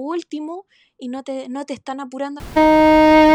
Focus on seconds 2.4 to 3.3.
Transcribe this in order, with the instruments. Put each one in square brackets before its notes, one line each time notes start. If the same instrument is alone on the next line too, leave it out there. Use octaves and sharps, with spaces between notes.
[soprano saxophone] D#4